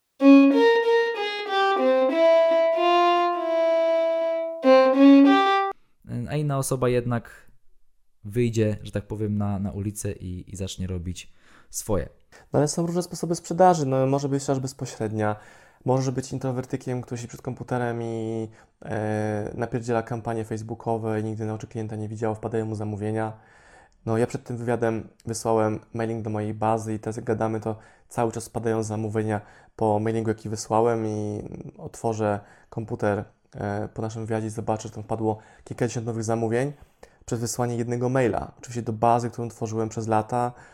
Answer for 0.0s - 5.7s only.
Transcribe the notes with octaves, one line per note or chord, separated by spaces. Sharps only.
C#4
A#4
A#4
G#4
G4
C4
E4
F4
E4
C4
C#4
G4